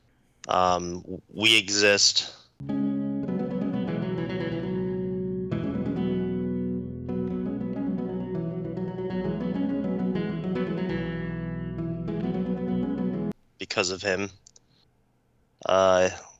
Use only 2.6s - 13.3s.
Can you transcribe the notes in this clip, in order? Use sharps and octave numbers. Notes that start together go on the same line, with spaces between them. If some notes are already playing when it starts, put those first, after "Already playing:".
Already playing: C#2 C#3
G#3 C#4
G#3
F#3 B3
F#3 B3
F#3 B3
G#3 C#4
C#2 B2 F#3 B3
E3 G#3
F#3
E3
F#3
E3
E3
F#3
E1 E2 B2 E3 G#3
G#3 C#4
F#3 B3
G#3 C#4
F#3 B3
F#3 B3
B1 B2 F#3 B3
G#3 C#4
F#3 B3
G#3 C#4
F#3
F#3 B3
F#3
F#3
E3
F#3
E3
F#3
F#3
F#3
B1 B2 F#3
E3 G#3
F#3 B3
G#3 C#4
G#3 C#4
F#3 B3
F#3 B3
E3 G#3
E3
F#3
F#3 B3
E3 G#3
F#3
B1 B2 E3
E3
E3 G#3
F#3 B3
F#3 B3
F#3 B3
F#3 B3
B1 B2 F#3 B3
G#3 C#4
F#3 B3
E3 G#3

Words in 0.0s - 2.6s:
um, we exist